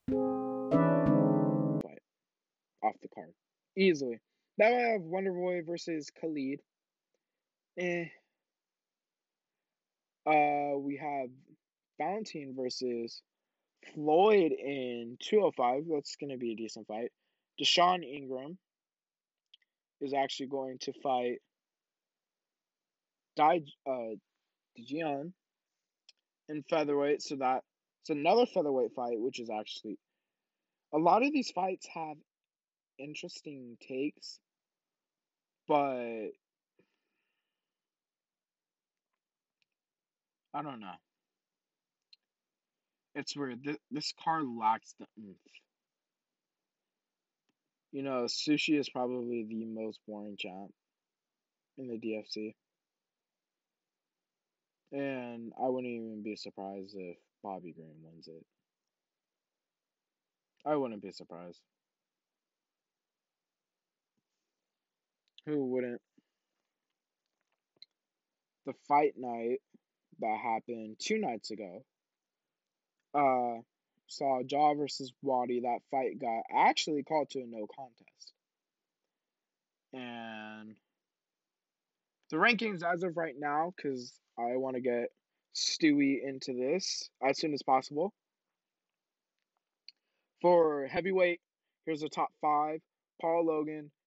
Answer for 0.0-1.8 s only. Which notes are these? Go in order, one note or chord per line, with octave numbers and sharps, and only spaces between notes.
C4 G#4
E3 C#4 D4 B4 D5 E5
D3 G#3 C4 D4 D#4